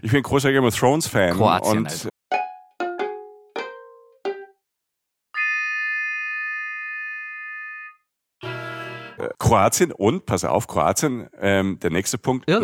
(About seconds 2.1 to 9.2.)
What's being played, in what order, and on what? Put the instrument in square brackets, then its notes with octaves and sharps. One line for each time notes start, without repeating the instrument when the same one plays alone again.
[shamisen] F#5 G#5
F4
F#4 G#4
A#4 C5
G4
[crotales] D#6 A6 A#6 C7 D#7
[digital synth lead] B2 [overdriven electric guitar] G3 A#3 [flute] E4